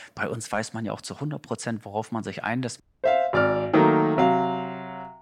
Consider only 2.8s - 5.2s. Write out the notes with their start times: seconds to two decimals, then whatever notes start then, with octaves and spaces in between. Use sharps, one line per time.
3.04 C5 E5 F5
3.33 G#1 D5 F6
3.73 D#3 F#3 A3 A#3
4.17 C3 F#3 F5